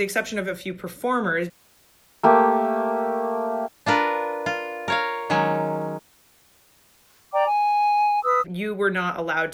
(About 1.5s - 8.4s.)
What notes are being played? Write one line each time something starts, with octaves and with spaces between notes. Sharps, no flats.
A3 A#3 G4
D4 F4 A#4 B4
F4
A#4 C#5 F5
D#3 F#3 G#3 C#4
D5 G5 A#5 D6
G#5
B4 D#6 E6